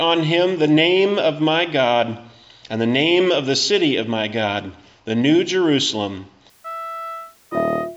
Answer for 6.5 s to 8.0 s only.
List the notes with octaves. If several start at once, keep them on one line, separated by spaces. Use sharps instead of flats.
E5
D#1 F4 D#5 E5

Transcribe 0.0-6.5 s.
on him the name of my God and the name of the city of my God, the new Jerusalem,